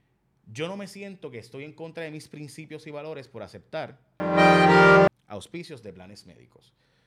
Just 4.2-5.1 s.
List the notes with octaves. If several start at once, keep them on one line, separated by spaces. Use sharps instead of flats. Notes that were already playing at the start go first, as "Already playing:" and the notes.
Already playing: F2 D#3 G3
D#5 G5
G4 A#4